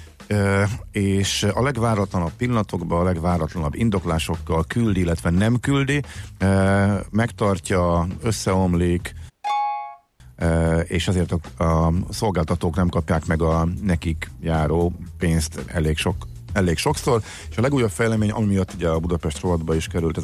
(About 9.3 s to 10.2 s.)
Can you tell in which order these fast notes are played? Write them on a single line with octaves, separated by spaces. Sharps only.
G#5 F5 C#6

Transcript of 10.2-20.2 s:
e, és ezért a, a szolgáltatók nem kapják meg a nekik járó pénzt elég sok elég sokszor, és a legújabb fejlemény, ami miatt ugye a Budapest rovatba is került ez